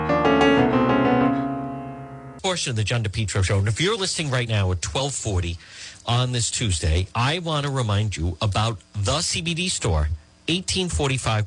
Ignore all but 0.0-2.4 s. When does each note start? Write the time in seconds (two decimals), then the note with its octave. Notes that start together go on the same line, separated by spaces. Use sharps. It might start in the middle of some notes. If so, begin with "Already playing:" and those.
Already playing: D#2
0.09 F3 D4
0.24 A3 C#4
0.41 A3 C#4
0.57 C2 B3
0.73 B2 C4
0.89 G#3 C#4
1.05 B2 B3
1.21 C#3 C4